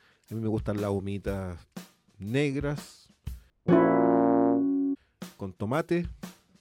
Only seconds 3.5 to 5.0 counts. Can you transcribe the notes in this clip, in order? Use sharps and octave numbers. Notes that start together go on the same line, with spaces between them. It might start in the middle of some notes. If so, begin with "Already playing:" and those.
A#2 F3 C#4 E4 F#4